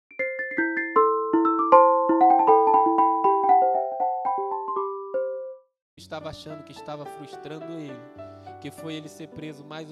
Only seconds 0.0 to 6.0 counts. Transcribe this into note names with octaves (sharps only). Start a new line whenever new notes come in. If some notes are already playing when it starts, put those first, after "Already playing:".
D7
C5 A6 C7
A6 C7
C7
E4 G6 B6
A6 C7
A4 C6 E6
E4
E6
D6
C5 A5 C6
E4
F#5
G5
A5
A4 G5 B5
A5
G5 B5
E4
G5 B5
G4 G5 B5
G5
F#5 A5
C5
E5 G5
G5
C5 F#5 A5
G5 B5
G4
A5 C6
C6
G4 B5 D6
C5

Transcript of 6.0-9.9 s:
estava achando que estava frustrando ele, que foi ele ser preso mais